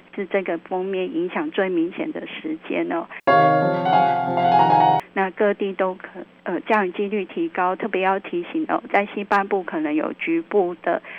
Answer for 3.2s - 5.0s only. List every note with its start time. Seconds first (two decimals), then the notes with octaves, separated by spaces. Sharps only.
3.27 C3 D#3 C#5 F5
3.61 C3 F3
3.85 F#5
3.93 C3 F3 F5 G#5
4.26 C3 F3
4.37 F5
4.44 F#5
4.52 G#5
4.59 C3 D#3 F#5 A#5
4.70 F5 G#5
4.80 F#5 A#5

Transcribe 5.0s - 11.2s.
那各地都可呃降雨几率提高，特别要提醒哦，在西半部可能有局部的